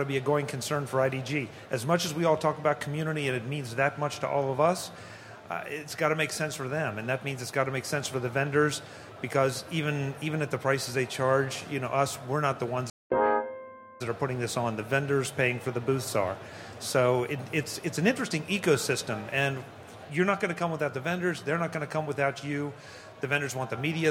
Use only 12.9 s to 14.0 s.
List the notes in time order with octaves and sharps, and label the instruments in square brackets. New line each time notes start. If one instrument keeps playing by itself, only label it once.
[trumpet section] A#3 D#4 G#4 [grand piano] C5